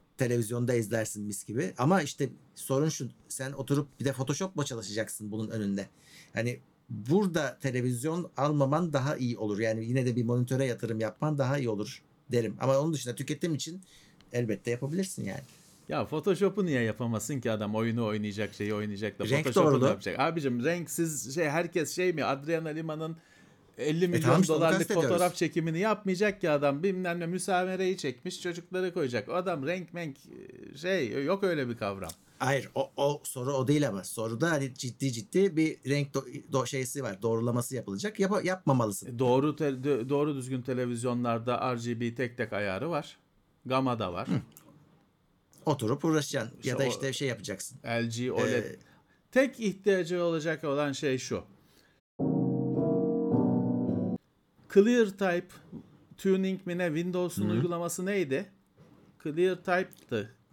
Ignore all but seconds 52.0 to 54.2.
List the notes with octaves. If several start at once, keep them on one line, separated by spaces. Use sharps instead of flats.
C3 D#3 F#3 A#3 C#4
D#3 F#3 A#3 C#4 E4
B2 F#3 B3 D4 G4
A2 F#3 B3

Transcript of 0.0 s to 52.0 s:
televizyonda izlersin mis gibi. Ama işte sorun şu sen oturup bir de Photoshop'la çalışacaksın bunun önünde. Hani burada televizyon almaman daha iyi olur. Yani yine de bir monitöre yatırım yapman daha iyi olur derim. Ama onun dışında tüketim için elbette yapabilirsin yani. Ya Photoshop'u niye yapamasın ki adam oyunu oynayacak şeyi oynayacak da Renk Photoshop'u da yapacak. Abicim renksiz şey herkes şey mi Adriana Lima'nın 50 milyon E tamam işte onu dolarlık fotoğraf çekimini yapmayacak ki adam bilmem ne müsamereyi çekmiş çocukları koyacak. O adam renk menk şey yok öyle bir kavram. Hayır o, o soru o değil ama soruda hani ciddi ciddi bir renk do, do- şeysi var. Doğrulaması yapılacak. Yap, yapmamalısın. E, Doğru te- doğru düzgün televizyonlarda RGB tek tek ayarı var. Gamma da var. Oturup uğraşacaksın. İşte ya da işte şey yapacaksın. LG OLED. Ee, Tek ihtiyacı olacak olan şey şu.